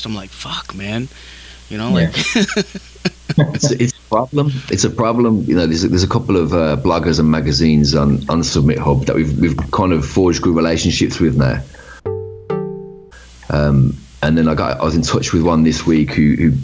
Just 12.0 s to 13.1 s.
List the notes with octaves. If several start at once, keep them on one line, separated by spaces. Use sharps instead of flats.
G2 G4 A4
D#3 F#3 G4 A4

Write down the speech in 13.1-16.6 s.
Um, and then I got I was in touch with one this week who who,